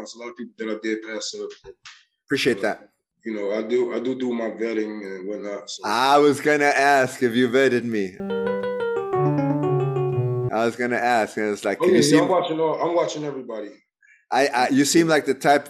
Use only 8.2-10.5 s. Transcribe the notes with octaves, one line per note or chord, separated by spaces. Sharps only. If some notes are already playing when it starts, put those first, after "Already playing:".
Already playing: G3
A#4
B4
B4
A#4
G4
D3 F#4
D4
C#4
D4
C#3 F#4
G4
F#4
B2 F#4